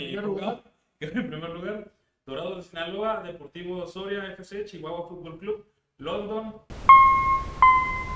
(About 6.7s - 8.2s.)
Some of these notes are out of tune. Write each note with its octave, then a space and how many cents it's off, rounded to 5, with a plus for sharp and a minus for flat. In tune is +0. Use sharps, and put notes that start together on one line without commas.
C6 +45
C6 -25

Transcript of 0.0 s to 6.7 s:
y primer lugar. que va en primer lugar, Dorado de Sinaloa, Deportivo Soria FC, Chihuahua Fútbol Club, London